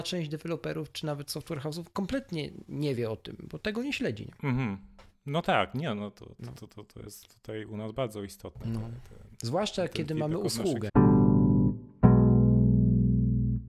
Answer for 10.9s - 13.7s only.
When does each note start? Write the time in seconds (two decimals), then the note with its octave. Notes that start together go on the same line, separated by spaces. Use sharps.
10.95 A1 B2 D3 G3
12.03 B1 B2 F#3 G#3